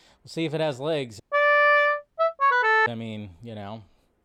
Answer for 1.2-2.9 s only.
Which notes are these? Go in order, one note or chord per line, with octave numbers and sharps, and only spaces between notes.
D5
E5
C#5
B4
A4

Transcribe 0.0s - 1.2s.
We'll see if it has legs.